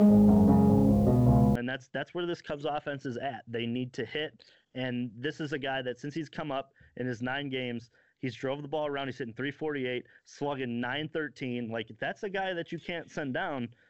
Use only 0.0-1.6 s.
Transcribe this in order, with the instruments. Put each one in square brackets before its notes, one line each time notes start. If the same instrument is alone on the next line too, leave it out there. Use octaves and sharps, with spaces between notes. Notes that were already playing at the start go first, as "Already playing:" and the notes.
Already playing: [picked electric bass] G#3
G#1
F#2
C#3
G#1
C#2
B2
C#2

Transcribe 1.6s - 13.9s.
and that's that's where this Cubs offense is at. They need to hit, and this is a guy that since he's come up in his nine games, he's drove the ball around. He's hitting 348, slugging 913. Like that's a guy that you can't send down.